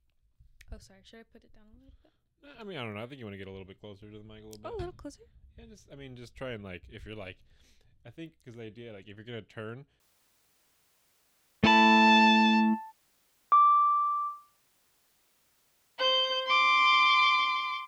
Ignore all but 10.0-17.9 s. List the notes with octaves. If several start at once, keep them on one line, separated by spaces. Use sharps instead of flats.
A3 E4 A5 B5
D6
C5 G6
C6 D6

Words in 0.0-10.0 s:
Oh, sorry. Should I put it down a little bit? I mean, I don't know. I think you want to get a little bit closer to the mic a little bit. Oh, a little closer. Yeah, just I mean, just try and like if you're like, I think because the idea like if you're gonna turn,